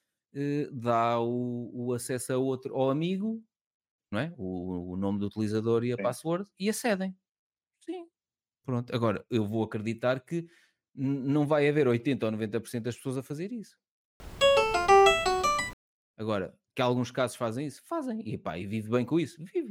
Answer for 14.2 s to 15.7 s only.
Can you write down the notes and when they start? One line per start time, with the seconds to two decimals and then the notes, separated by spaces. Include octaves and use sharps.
14.41 C#5
14.57 A4
14.74 F4
14.89 G4
15.06 E5
15.26 F#4
15.44 D5
15.59 B5